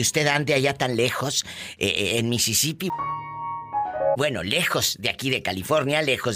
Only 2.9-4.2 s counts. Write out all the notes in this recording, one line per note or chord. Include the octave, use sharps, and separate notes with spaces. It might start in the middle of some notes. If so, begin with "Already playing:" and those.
Already playing: A#5
C#6
G#5
F#5
D#5
C#5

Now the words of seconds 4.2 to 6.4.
bueno, lejos de aquí de California, lejos